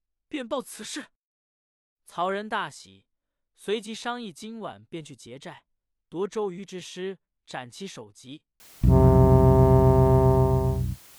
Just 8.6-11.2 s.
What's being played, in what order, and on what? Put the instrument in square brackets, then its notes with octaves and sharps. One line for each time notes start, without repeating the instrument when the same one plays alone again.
[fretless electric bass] B1 F2 [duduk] C3